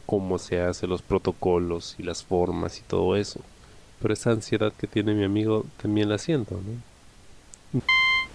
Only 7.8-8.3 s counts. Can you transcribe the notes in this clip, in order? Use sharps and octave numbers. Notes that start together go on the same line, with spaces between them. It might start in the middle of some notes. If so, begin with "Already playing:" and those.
C6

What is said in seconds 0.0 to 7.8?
cómo se hacen los protocolos y las formas y todo eso. Pero esa ansiedad que tiene mi amigo también la siento, ¿no?